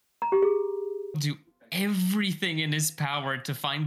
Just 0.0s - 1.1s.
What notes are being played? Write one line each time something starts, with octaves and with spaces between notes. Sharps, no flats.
A#5
G4
G#4